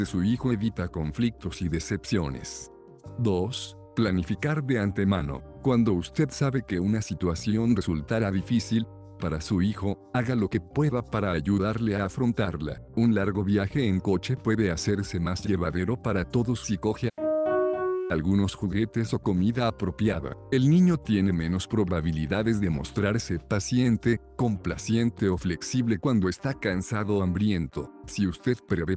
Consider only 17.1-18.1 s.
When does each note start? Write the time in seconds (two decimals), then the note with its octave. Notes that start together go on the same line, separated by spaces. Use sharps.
17.18 D#4
17.46 F#4
17.73 F#4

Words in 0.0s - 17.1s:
de su hijo evita conflictos y decepciones. 2. Planificar de antemano. Cuando usted sabe que una situación resultará difícil, para su hijo, haga lo que pueda para ayudarle a afrontarla. Un largo viaje en coche puede hacerse más llevadero para todos si coge